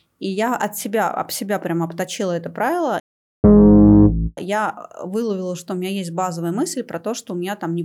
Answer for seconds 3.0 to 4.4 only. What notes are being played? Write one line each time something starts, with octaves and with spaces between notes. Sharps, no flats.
A1 G#2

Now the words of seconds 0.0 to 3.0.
И я от себя, об себя прям обточила это правило.